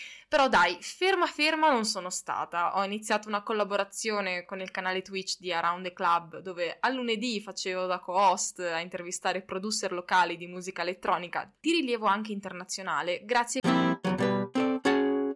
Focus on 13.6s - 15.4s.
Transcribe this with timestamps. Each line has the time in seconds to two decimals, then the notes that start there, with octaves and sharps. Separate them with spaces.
13.64 F3 G3 A#3 C4 E4
14.05 E2 E3 F#3
14.18 B2 G3 B4
14.55 C4 A4 D5
14.85 C#4 F#4 G#4 F#5 A5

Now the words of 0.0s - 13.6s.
Però dai, ferma ferma non sono stata. Ho iniziato una collaborazione con il canale Twitch di Around the Club, dove al lunedì facevo da co-host a intervistare producer locali di musica elettronica di rilievo anche internazionale, grazie